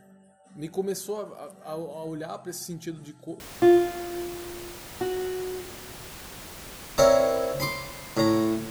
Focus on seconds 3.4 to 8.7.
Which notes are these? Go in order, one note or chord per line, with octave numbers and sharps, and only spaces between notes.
F4
F#4
C4 E4 A#4 C#5 D5 A#5
B5 C6 D6
A2 A#5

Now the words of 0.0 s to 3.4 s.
me começou a, a, a olhar para esse sentido de,